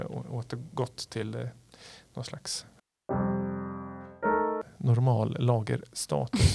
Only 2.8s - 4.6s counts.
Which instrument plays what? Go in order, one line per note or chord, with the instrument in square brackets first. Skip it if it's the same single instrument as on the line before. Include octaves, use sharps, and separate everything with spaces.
[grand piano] F2 C3 G3
A3 D#4 A#4